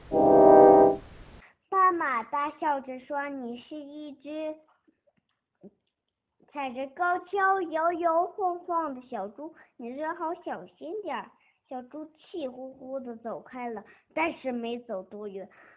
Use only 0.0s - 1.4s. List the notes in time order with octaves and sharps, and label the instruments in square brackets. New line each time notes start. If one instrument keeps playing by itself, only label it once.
[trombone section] C#2 G2 C3 E3 D#4 G4